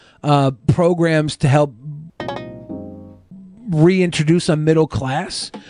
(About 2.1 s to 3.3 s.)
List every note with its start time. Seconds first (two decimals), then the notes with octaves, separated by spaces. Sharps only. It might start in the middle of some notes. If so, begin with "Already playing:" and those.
2.20 C2 A#2 F3 C4 D#4
2.28 C#4
2.36 D#4
2.69 F#2 D#3 G#3 C4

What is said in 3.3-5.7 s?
reintroduce a middle class